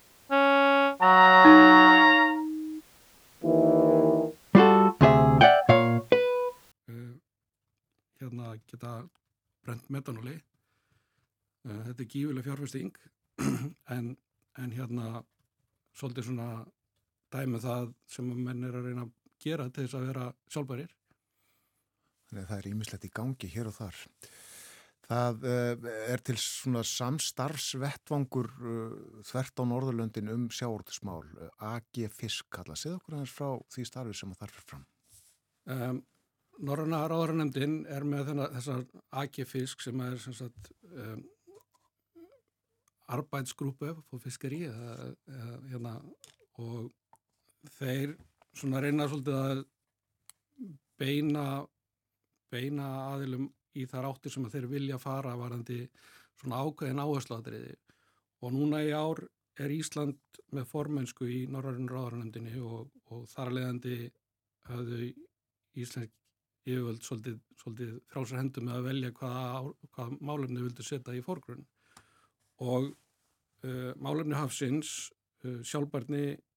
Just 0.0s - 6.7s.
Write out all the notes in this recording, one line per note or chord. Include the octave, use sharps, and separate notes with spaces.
C#4
F#3 C#5 F5 A#5
D#4
D#2 D#3 E3
G3 F4 F#4 A4
D2 C3 G#4 E5
D5 E5 F#5 G5
A#2 C#5 F5
B4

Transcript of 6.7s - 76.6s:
uh, hérna geta brent metanóli. Uh, þetta er gífileg fjárfesting en, en hérna svolítið svona dæmi um það sem menn er að reyna að gera til þess að vera sjálfbærir. Þannig að það er ímislegt í gangi hér og þar Það uh, er til svona samstarfsvettvangur uh, þvert á Norðurlöndin um sjáortismál, uh, AG Fisk kalla. Segð okkur hans frá því starfi sem það þarf fram. Um, Norröna ráðarnemdin er með þessar AG Fisk sem er sem sagt um, arbeidsgrúpu på fiskeri eða, eða, hérna, og þeir reyna svolítið að beina beina aðilum í þar áttir sem þeir vilja fara varandi svona ákveðin áherslaðriði og núna í ár er Ísland með formensku í Norrarinn ráðarnemdini og, og þar leðandi hafðu Íslensk yfirvöld svolítið, svolítið frálsar hendur með að velja hvaða, hvaða málefni vildu setja í fórgrunn og uh, málefni hafsins, uh, sjálfbarni